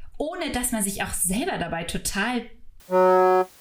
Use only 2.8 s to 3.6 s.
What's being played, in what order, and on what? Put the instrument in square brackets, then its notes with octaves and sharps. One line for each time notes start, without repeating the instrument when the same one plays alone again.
[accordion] F#3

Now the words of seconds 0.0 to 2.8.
Ohne dass man sich auch selber dabei total